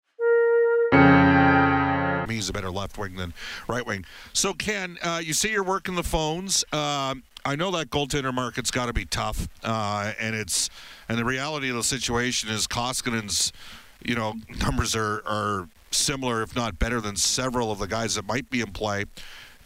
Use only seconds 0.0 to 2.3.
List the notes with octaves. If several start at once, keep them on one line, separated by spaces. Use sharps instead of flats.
A#4
F2 C#3 G5 C#7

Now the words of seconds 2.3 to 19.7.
me he's a better left wing than right wing. So Ken, uh, you see you're working the phones. Um, I know that goaltender market's got to be tough, uh, and it's and the reality of the situation is Koskinen's, you know, numbers are are similar, if not better, than several of the guys that might be in play.